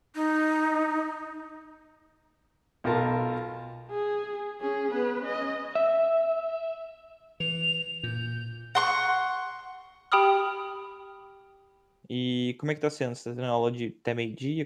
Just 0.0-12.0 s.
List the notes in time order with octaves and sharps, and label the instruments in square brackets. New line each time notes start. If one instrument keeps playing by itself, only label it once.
[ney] D#4
[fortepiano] B1 F4 A#4 A5
[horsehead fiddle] G#4
C#4 G#4
B3 B4
C#4 D#5
[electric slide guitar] E5
[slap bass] E3 [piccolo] F7
[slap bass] A#2 [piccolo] G6
[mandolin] F#5 C6 C#6
[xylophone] G4 G5 B5 D#6 F6